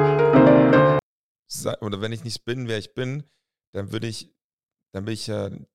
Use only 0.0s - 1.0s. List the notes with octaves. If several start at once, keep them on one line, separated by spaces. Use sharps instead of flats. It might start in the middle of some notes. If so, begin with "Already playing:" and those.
Already playing: D2 G#4
A#4
C3 D#3 A#3 C5
D5
D2 C5